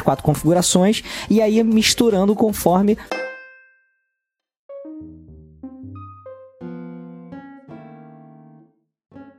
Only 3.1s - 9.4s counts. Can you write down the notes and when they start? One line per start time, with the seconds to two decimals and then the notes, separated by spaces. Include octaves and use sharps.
3.11 C5
4.69 C#5
4.85 D#4
5.00 E2
5.28 D#2
5.63 C4
5.83 G2
5.95 D#6
6.26 C5
6.61 F3 B3
7.32 C#4
7.68 D#3 A3 A#3 C#4 E4
9.12 A3 C4 C#4